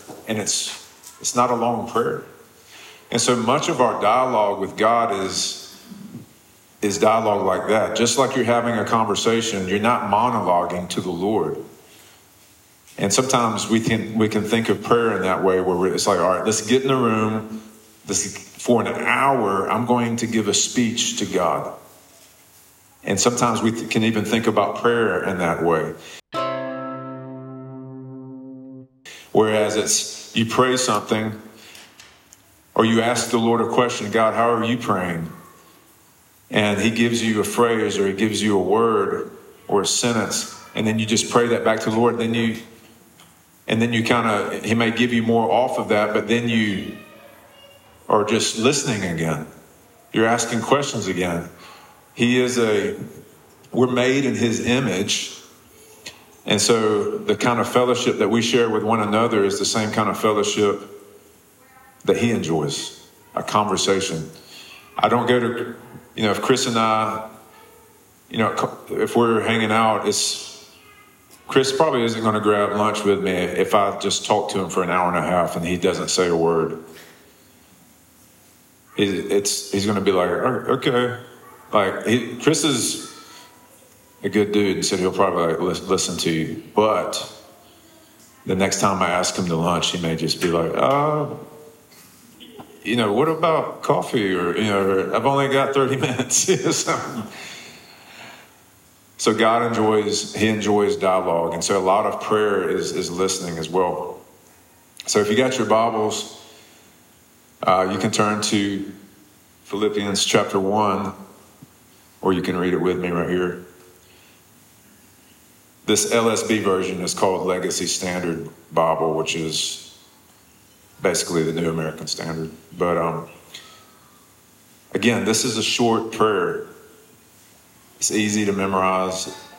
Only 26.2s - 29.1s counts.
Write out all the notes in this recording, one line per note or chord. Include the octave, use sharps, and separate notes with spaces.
C3 E4 C5 C#5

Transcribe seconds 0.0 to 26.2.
and it's it's not a long prayer. And so much of our dialogue with God is is dialogue like that. Just like you're having a conversation, you're not monologuing to the Lord. And sometimes we can we can think of prayer in that way where it's like, all right, let's get in the room. Let's for an hour, I'm going to give a speech to God. And sometimes we can even think about prayer in that way.